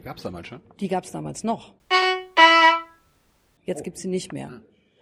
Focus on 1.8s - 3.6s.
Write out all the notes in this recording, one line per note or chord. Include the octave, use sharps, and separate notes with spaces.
F#4
E4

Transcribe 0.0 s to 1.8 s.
Die gab es damals schon? Die gab es damals noch.